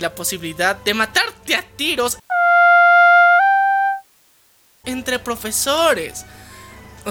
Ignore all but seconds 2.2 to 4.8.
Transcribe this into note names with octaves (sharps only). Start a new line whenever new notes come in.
F5
G5